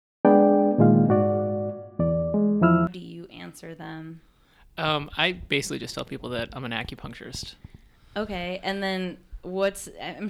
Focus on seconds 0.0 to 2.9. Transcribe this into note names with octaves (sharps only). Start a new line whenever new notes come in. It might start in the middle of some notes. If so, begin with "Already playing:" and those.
G#3 B3 D4 G#4 D5 G5
A#2 D#3 G#3 F4 F5
G#2 F#4 D5
E2 D5
G#3
E2 F3 E4 E6 F6